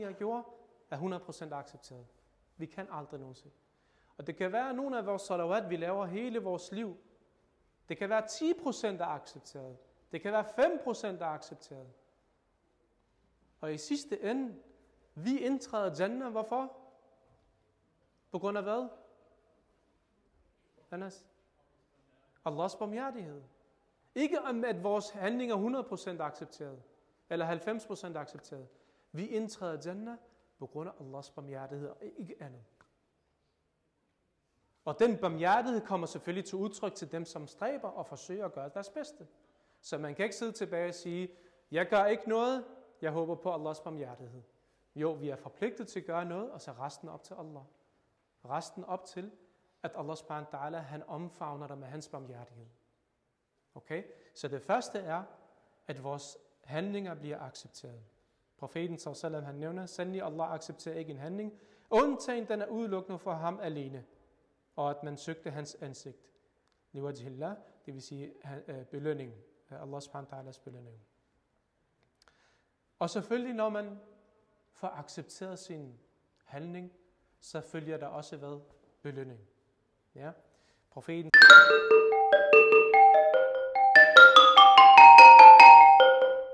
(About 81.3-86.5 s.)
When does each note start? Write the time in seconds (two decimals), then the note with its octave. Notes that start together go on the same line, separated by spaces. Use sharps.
81.34 A6
81.42 G6
81.50 D5 F6
81.70 A4
81.91 A4
82.12 G5
82.33 D5
82.53 A4
82.72 A4
82.94 G5
83.14 D#5
83.34 C5
83.55 C5
83.75 G5
83.95 D#5 A6
84.16 C5 F6
84.36 C5 D#6
84.57 G5 D6
84.78 G5 C6
84.98 G5 A#5
85.18 C5 A#5
85.39 C5 A5
85.60 G5 A#5
85.81 G5
86.00 C5
86.22 C5